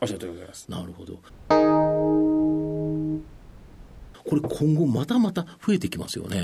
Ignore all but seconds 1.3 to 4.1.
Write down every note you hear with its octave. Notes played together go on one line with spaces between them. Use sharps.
D#3 D#4 G#4